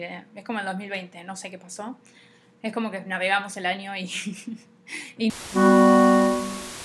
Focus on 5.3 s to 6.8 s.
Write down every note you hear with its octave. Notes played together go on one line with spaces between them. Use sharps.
G3 B3 F#4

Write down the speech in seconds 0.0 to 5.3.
idea. Es como el 2020, no sé qué pasó. Es como que navegamos el año y, y